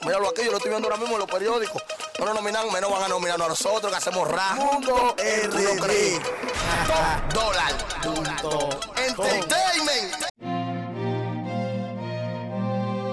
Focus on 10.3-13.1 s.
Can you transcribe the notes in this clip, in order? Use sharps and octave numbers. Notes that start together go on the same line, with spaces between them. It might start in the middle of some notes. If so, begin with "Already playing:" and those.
A#2 F3 C4 F4
A#2 F3 D#4 G4
A#2 G3 C5 F5
A#2 F3 A#4 D#5
A#2 G3 G4 C5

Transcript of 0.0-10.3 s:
Míralo aquí, yo lo estoy viendo ahora mismo en los periódicos. no nos nominan, menos van a nominarnos a nosotros que hacemos rap. Mundo RD. Dólar. Punto. Entertainment.